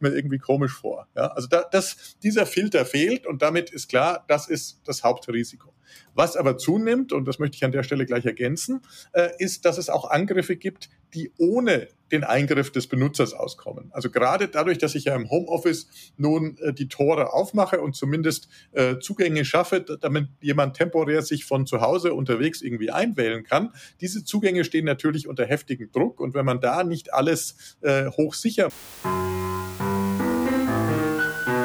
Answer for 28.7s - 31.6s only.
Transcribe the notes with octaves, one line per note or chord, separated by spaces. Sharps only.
F#2
G2
E2
C4
A1
D#3
F#6
B2